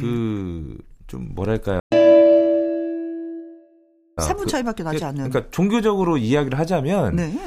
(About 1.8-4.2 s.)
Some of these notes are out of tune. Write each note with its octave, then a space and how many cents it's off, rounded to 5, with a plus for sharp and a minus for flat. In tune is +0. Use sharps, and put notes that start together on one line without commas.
E4 +10 D5 -10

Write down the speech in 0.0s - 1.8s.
그, 좀 뭐랄까요?